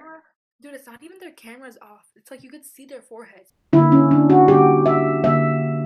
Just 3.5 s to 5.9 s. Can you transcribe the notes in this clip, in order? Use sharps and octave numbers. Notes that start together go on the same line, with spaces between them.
D3 A#3 E4
C#4
D4
F#4
D3 A#3 G4
E5
D3 A#3 E5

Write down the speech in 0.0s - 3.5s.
Camera. Dude, it's not even their cameras off. It's like you could see their forehead.